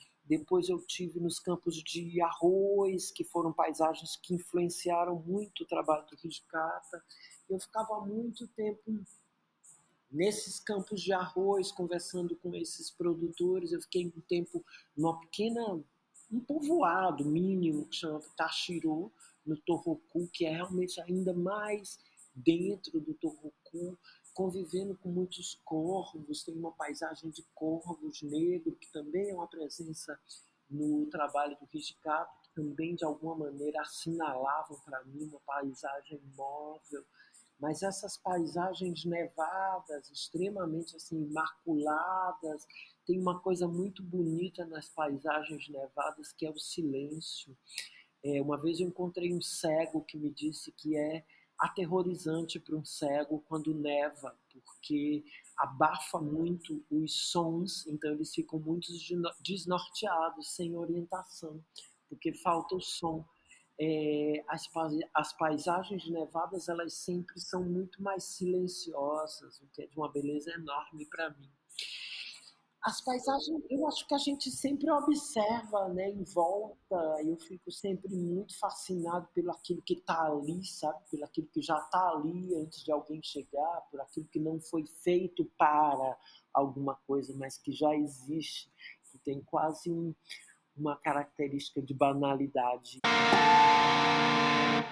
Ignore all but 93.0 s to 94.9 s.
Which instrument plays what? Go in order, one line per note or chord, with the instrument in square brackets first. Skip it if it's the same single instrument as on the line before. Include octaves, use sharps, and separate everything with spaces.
[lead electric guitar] D3 A#3
[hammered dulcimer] A5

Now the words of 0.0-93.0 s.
Depois eu tive nos campos de arroz, que foram paisagens que influenciaram muito o trabalho do Hijikata. Eu ficava muito tempo nesses campos de arroz, conversando com esses produtores. Eu fiquei um tempo numa pequena, um povoado mínimo que chama Tashiro, no Tohoku, que é realmente ainda mais dentro do Tohoku, convivendo com muitos corvos, tem uma paisagem de corvos negros, que também é uma presença no trabalho do Hijikato, que também de alguma maneira assinalavam para mim uma paisagem móvel. Mas essas paisagens nevadas, extremamente assim imaculadas, tem uma coisa muito bonita nas paisagens nevadas que é o silêncio. É, uma vez eu encontrei um cego que me disse que é aterrorizante para um cego quando neva, porque abafa muito os sons, então eles ficam muito desnorteados, sem orientação, porque falta o som. É, as, as paisagens nevadas elas sempre são muito mais silenciosas, o que é de uma beleza enorme para mim as paisagens, eu acho que a gente sempre observa, né, em volta. Eu fico sempre muito fascinado pelo aquilo que está ali, sabe? Pelo aquilo que já está ali antes de alguém chegar, por aquilo que não foi feito para alguma coisa, mas que já existe, que tem quase um, uma característica de banalidade.